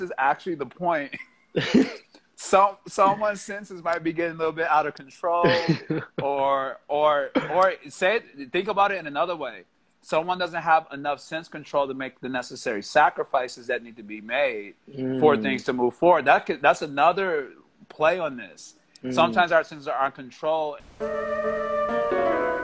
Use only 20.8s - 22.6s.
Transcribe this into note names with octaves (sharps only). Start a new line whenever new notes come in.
A3 D5
D#5
D5
D#5
D5
D#5
A3 D5
D#5
D5
A#3 D5
F#4 C#5
F4
E4
D#4 B4